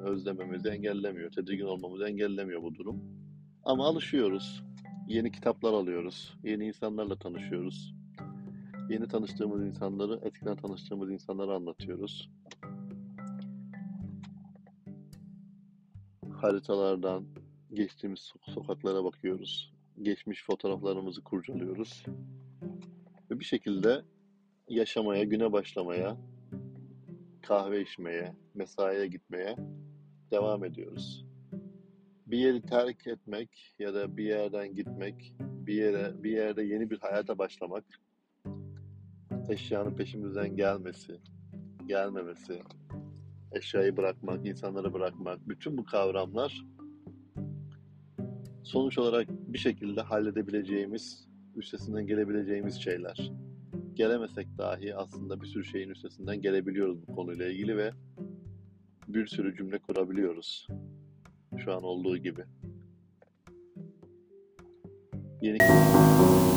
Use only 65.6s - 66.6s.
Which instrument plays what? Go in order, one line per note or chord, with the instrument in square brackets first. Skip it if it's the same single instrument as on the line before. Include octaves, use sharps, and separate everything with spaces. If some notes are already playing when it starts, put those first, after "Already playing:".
Already playing: [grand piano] A#1 F#2 [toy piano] E5
[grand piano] G#1
G#1
F#2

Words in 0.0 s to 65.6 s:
özlememizi engellemiyor, tedirgin olmamızı engellemiyor bu durum. Ama alışıyoruz. Yeni kitaplar alıyoruz. Yeni insanlarla tanışıyoruz. Yeni tanıştığımız insanları, eskiden tanıştığımız insanları anlatıyoruz. Haritalardan geçtiğimiz sokaklara bakıyoruz. Geçmiş fotoğraflarımızı kurcalıyoruz. Ve bir şekilde yaşamaya, güne başlamaya, kahve içmeye, mesaiye gitmeye devam ediyoruz. Bir yeri terk etmek ya da bir yerden gitmek, bir yere bir yerde yeni bir hayata başlamak, eşyanın peşimizden gelmesi, gelmemesi, eşyayı bırakmak, insanları bırakmak, bütün bu kavramlar sonuç olarak bir şekilde halledebileceğimiz, üstesinden gelebileceğimiz şeyler gelemesek dahi aslında bir sürü şeyin üstesinden gelebiliyoruz bu konuyla ilgili ve bir sürü cümle kurabiliyoruz. Şu an olduğu gibi. Yeni